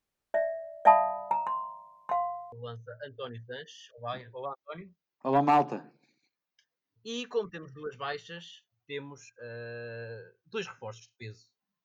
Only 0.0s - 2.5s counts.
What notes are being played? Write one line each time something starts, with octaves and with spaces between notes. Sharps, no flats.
D5 E5
D5 E5 F5 A5 B5 D#6
A#5
C6
F5 C6